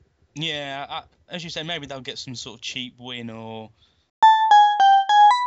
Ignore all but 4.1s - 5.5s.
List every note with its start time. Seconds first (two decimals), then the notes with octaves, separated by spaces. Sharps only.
4.23 A5
4.51 G#5
4.80 G5
5.09 G#5
5.31 B5